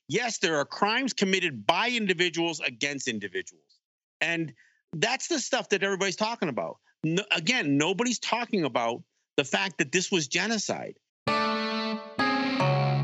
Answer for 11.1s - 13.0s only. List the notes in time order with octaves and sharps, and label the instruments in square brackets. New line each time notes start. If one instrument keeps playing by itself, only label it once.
[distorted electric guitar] A3 [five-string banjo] D4
[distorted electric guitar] C4 C#4 [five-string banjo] G#4
[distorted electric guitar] C#2 [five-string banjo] F#3